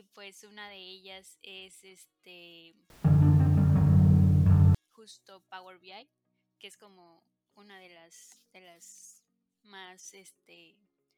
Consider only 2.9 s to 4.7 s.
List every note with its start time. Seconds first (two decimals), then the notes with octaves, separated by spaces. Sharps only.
3.04 F#2 D3 E3
3.22 D4
3.39 C4
3.57 G3
3.75 F#2 D3 F#3
4.45 F#2 D3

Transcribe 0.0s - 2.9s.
pues una de ellas es este